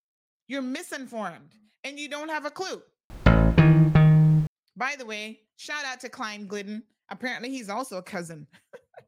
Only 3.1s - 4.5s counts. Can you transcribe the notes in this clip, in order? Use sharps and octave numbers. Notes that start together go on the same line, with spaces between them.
A1
D#3 E3
D#3